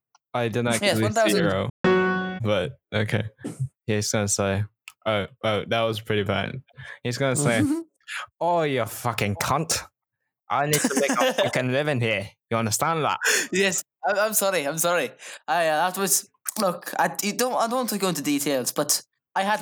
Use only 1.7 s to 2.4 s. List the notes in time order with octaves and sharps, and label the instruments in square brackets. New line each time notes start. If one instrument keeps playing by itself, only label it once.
[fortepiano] F#3 F#4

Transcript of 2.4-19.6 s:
but okay. He's gonna say, "Oh, oh, that was pretty bad." He's gonna say, "Oh, you fucking cunt! I need to make a fucking living here. You understand that?" yes, I, I'm sorry, I'm sorry. I, uh, that was, look, I, you don't, I don't want to go into details, but I had